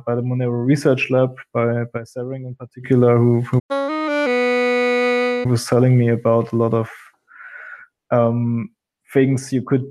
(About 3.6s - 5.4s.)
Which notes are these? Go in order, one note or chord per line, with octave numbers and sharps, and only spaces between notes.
C#4
D#4
D4
B3